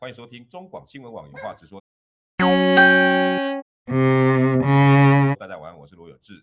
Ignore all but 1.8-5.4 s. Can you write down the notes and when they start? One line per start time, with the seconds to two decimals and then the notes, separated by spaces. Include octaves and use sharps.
2.39 F#3 C#4
2.77 G5
3.91 C3
4.63 C#3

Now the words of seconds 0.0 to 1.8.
欢迎收听中广新闻网有话直说。